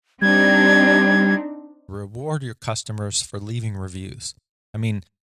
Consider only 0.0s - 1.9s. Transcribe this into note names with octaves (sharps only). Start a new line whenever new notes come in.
G3 C4 D4 D#4 G#6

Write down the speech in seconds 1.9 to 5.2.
reward your customers for leaving reviews. I mean,